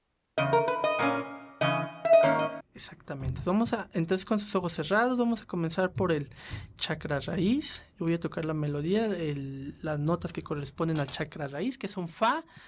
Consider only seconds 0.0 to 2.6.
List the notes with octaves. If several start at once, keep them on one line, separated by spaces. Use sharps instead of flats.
E2 C#3 D#5
A#4
B4
D#5
A#2 A#3 C#4
C#3 E3 C#4 D#5
E5
D#5
G#2 D#3 A#3 C#4 C#5
D#5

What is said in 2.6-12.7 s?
Exactamente. Vamos a, entonces con sus ojos cerrados, vamos a comenzar por el chakra raíz. Yo voy a tocar la melodía, el, las notas que corresponden al chakra raíz, que son fa.